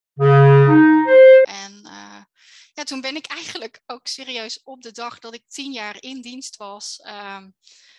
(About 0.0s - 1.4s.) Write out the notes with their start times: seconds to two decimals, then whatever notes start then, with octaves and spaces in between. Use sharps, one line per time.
0.20 C#3
0.69 D#4
1.07 C5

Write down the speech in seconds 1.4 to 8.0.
En uh, ja, toen ben ik eigenlijk ook serieus op de dag dat ik tien jaar in dienst was, uh,